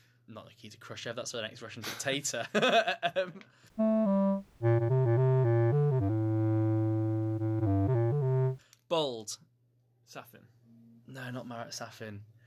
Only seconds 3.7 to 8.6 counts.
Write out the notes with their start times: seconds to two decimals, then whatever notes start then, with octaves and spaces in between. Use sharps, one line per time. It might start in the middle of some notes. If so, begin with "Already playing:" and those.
3.79 A3
4.06 G3
4.63 A#2
4.80 A#2
4.90 C3
5.06 A#2
5.17 C3
5.44 A#2
5.72 D3
5.91 C3
6.00 G2
6.09 A2
7.39 A2
7.61 A2
7.67 G2
7.87 C3
7.95 A#2
8.12 D3
8.22 C3